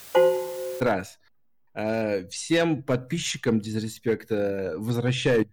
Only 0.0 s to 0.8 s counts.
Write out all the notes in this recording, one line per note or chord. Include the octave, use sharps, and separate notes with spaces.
F#4 C5 A5 C6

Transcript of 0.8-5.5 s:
раз э, всем подписчикам Дизреспекта возвращают